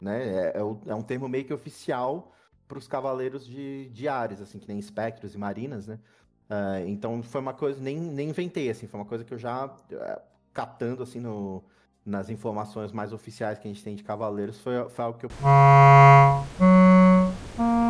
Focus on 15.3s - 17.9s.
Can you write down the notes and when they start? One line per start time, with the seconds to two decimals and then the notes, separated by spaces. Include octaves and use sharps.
15.42 C#3
16.61 F#3
17.59 A#3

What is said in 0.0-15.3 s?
Né? É, é, é um termo meio que oficial para os cavaleiros de, de Ares, assim, que nem espectros e marinas, né? Uh, então foi uma coisa, nem, nem inventei, assim, foi uma coisa que eu já uh, captando assim no, nas informações mais oficiais que a gente tem de Cavaleiros, foi, foi algo que eu